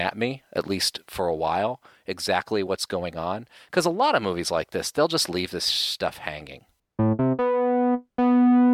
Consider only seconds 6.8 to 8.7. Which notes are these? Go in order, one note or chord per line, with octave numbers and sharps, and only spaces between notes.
A2
C3
B3
B3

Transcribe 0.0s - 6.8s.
at me, at least for a while, exactly what's going on. Because a lot of movies like this, they'll just leave this stuff hanging